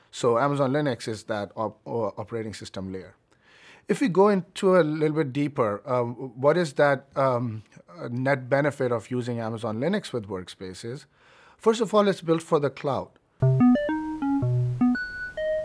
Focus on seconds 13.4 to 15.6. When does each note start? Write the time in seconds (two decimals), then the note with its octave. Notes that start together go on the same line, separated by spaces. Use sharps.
13.42 C3
13.60 B3
13.75 D5
13.89 D#4
14.22 C#4
14.42 B2
14.81 B3
14.95 F#6
15.37 D#5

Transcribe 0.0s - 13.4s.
So Amazon Linux is that op operating system layer. If we go into a little bit deeper, uh, what is that um, net benefit of using Amazon Linux with workspaces? First of all, it's built for the cloud.